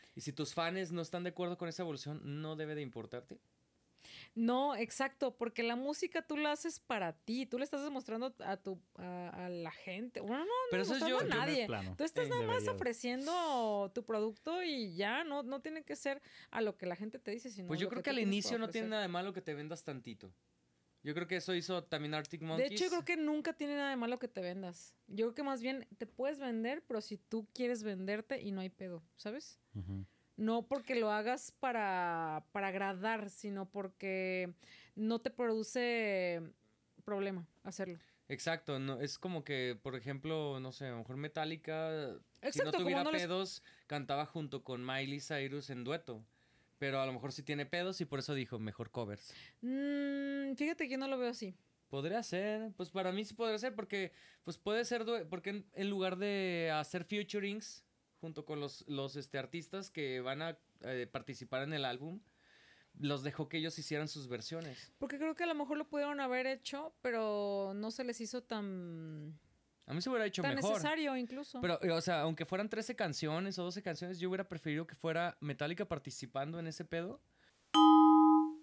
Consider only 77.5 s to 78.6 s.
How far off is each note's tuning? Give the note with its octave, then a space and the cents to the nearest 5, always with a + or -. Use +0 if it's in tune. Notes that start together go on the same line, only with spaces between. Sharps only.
D#4 +5 G#5 -10 B5 +35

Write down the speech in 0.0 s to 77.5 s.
Y si tus fans no están de acuerdo con esa evolución, no debe de importarte. No, exacto, porque la música tú la haces para ti, tú le estás demostrando a tu a, a la gente. Bueno, no, no Pero eso es yo- a nadie. plano. Tú estás Sí, nada más ofreciendo tu producto y ya, no, no tiene que ser a lo que la gente te dice, sino Pues yo lo creo que al inicio no tiene nada de malo que te vendas tantito. Yo creo que eso hizo también Arctic Monkeys. De hecho, yo creo que nunca tiene nada de malo que te vendas. Yo creo que más bien te puedes vender, pero si tú quieres venderte y no hay pedo, ¿sabes? No porque lo hagas para, para agradar, sino porque no te produce problema hacerlo. Exacto, no, es como que, por ejemplo, no sé, a lo mejor Metallica, si Exacto, no tuviera no les- pedos, cantaba junto con Miley Cyrus en dueto. Pero a lo mejor sí tiene pedos y por eso dijo, mejor covers. Mm, fíjate que yo no lo veo así. Podría ser, pues para mí sí podría ser, porque pues puede ser, porque en, en lugar de hacer featurings junto con los, los este, artistas que van a eh, participar en el álbum, los dejó que ellos hicieran sus versiones. Porque creo que a lo mejor lo pudieron haber hecho, pero no se les hizo tan, A mí se hubiera hecho tan mejor. necesario incluso. Pero, eh, o sea, aunque fueran 13 canciones o 12 canciones, yo hubiera preferido que fuera Metallica participando en ese pedo